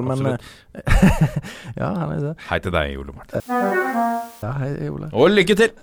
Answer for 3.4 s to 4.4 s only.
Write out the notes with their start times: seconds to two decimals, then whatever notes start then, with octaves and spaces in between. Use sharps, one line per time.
3.49 B3
3.60 G3
3.71 F#4
3.81 C4
3.92 A#3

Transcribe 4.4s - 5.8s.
Ja, hei, Ole. Og lykke til!